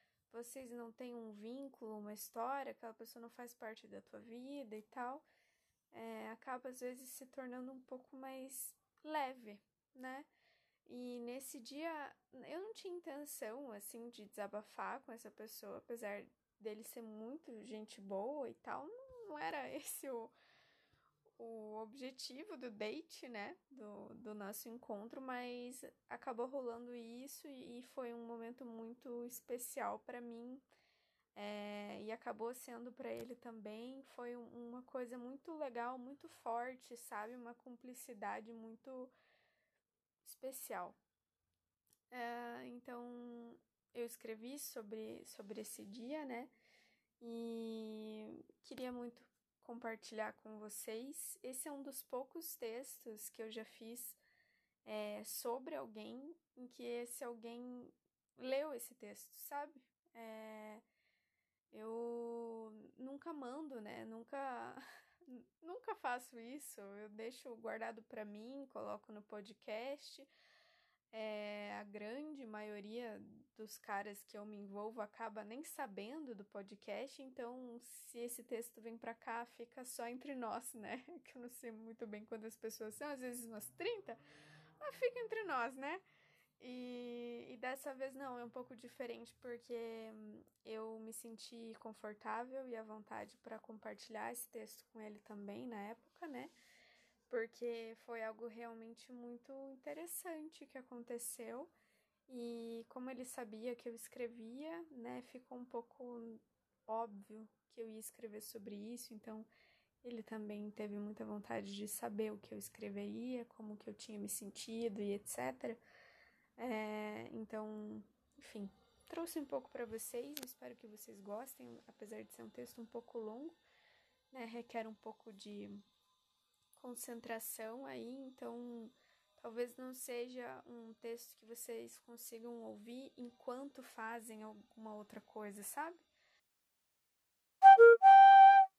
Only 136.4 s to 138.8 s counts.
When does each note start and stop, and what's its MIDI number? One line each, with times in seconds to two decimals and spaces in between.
137.63 137.73 79
137.78 137.93 70
138.02 138.58 79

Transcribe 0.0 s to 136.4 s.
vocês não têm um vínculo, uma história, aquela pessoa não faz parte da tua vida e tal. É, acaba às vezes se tornando um pouco mais leve, né? E nesse dia eu não tinha intenção assim de desabafar com essa pessoa, apesar dele ser muito gente boa e tal, não era esse o, o objetivo do date, né? Do, do nosso encontro, mas acabou rolando isso e foi um momento muito especial para mim. É, e acabou sendo para ele também. Foi uma coisa muito legal, muito forte, sabe? Uma cumplicidade muito especial. É, então, eu escrevi sobre, sobre esse dia, né? E queria muito compartilhar com vocês. Esse é um dos poucos textos que eu já fiz é, sobre alguém em que esse alguém leu esse texto, sabe? É, eu nunca mando, né? Nunca nunca faço isso. Eu deixo guardado para mim, coloco no podcast é, a grande maioria dos caras que eu me envolvo acaba nem sabendo do podcast, então se esse texto vem para cá, fica só entre nós, né? Que eu não sei muito bem quantas pessoas são, às vezes umas 30, mas fica entre nós, né? E, e dessa vez não, é um pouco diferente porque eu me senti confortável e à vontade para compartilhar esse texto com ele também na época, né? Porque foi algo realmente muito interessante que aconteceu. E como ele sabia que eu escrevia, né, ficou um pouco óbvio que eu ia escrever sobre isso, então ele também teve muita vontade de saber o que eu escreveria, como que eu tinha me sentido e etc. É, então, enfim, trouxe um pouco para vocês, espero que vocês gostem, apesar de ser um texto um pouco longo, né, requer um pouco de concentração aí, então talvez não seja um texto que vocês consigam ouvir enquanto fazem alguma outra coisa, sabe?